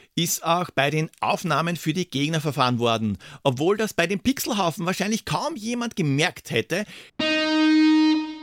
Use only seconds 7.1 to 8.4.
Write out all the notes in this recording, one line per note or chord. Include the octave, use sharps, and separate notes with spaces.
D#4